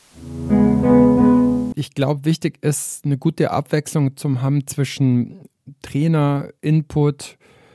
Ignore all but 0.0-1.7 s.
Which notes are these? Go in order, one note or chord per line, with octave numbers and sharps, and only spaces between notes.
E2 C#3
G#3 B3
G#3 B3
G#3 B3